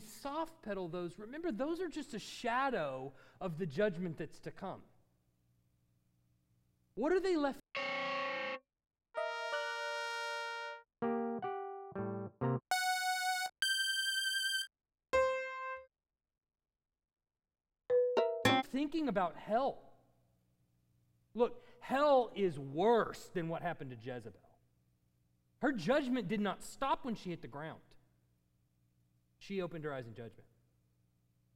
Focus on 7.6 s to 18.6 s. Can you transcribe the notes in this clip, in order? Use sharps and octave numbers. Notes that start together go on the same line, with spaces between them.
C4 C#5
A#4 D#5 E5
D5 F#6
A#3 G4
G4 F#5
A2 G3
C3 A#3 A#5
F#5
G6
C5
B4
A#4 E5
F3 C4 C#4